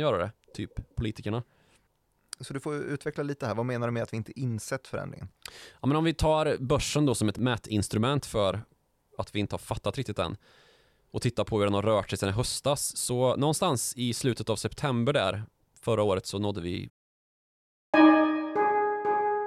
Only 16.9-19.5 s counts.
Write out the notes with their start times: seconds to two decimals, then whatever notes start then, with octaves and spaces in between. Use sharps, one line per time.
17.94 D#4 D5 D#5 G#5
18.56 G#4
19.05 G#4